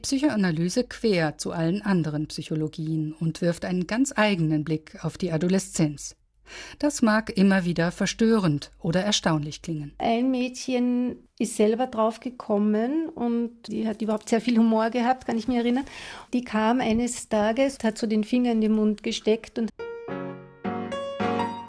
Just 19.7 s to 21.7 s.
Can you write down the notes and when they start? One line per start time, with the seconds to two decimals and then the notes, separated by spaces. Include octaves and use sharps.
19.79 A#4
20.08 C#3 F#3 C#4
20.64 G#2 F#3 A#3 C#4
20.92 C#5
21.20 G#2 F#3 A#3 C#4 A#4
21.39 A#5